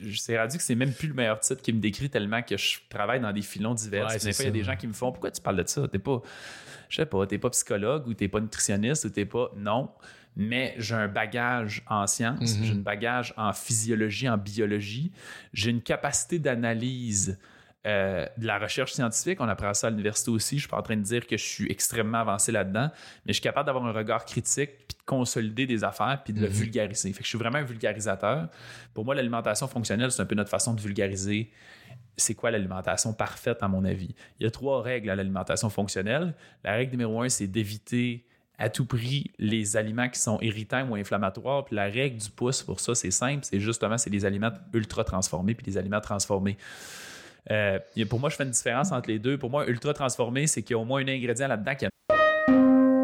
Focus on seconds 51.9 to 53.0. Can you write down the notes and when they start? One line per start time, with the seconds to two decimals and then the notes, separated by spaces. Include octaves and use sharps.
52.10 D#5
52.48 C4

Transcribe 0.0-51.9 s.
c'est rendu que c'est même plus le meilleur titre qui me décrit tellement que je travaille dans des filons divers. Ouais, des c'est fois, il y a des gens qui me font Pourquoi tu parles de ça? T'es pas, je sais pas, t'es pas psychologue ou t'es pas nutritionniste ou t'es pas. Non. Mais j'ai un bagage en sciences, j'ai un bagage en physiologie, en biologie, j'ai une capacité d'analyse euh, de la recherche scientifique. On apprend ça à l'université aussi. Je suis pas en train de dire que je suis extrêmement avancé là-dedans, mais je suis capable d'avoir un regard critique puis de consolider des affaires puis de le vulgariser. Fait que je suis vraiment un vulgarisateur. Pour moi, l'alimentation fonctionnelle, c'est un peu notre façon de vulgariser c'est quoi l'alimentation parfaite, à mon avis? Il y a trois règles à l'alimentation fonctionnelle. La règle numéro un, c'est d'éviter à tout prix les aliments qui sont irritants ou inflammatoires. Puis la règle du pouce pour ça, c'est simple, c'est justement c'est les aliments ultra transformés puis les aliments transformés. Euh, pour moi, je fais une différence entre les deux. Pour moi, ultra transformé, c'est qu'il y a au moins un ingrédient là-dedans qui n'a